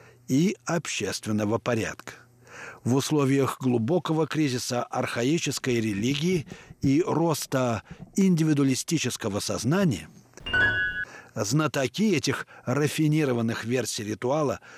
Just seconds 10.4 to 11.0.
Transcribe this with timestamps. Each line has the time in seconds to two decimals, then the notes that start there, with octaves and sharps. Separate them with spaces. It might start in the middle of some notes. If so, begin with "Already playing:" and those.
10.46 F7
10.53 F#6
10.60 G#6